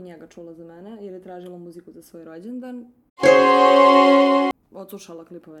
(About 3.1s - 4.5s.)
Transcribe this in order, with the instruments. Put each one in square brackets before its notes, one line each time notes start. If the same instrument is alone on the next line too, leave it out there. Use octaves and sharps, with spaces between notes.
[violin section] C#4 F#4 C6 [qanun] G#4 C5 C#5